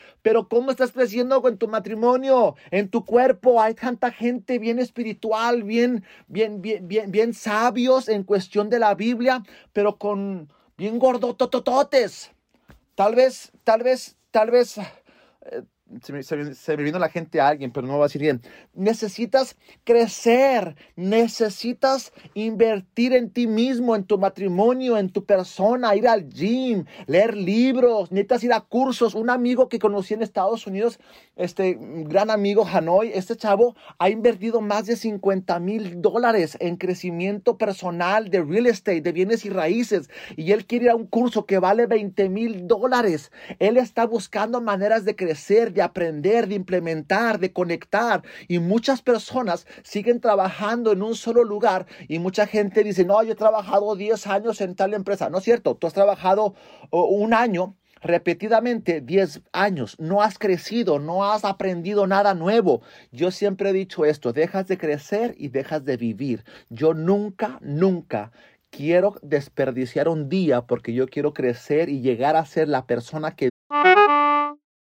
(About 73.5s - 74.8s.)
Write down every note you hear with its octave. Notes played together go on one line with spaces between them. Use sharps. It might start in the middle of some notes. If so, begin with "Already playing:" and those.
D4
F#4
G#4
D4